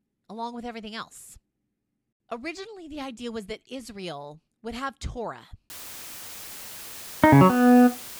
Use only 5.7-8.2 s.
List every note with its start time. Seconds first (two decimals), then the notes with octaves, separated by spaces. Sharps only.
7.24 D#4
7.32 C#3
7.41 F#3
7.50 B3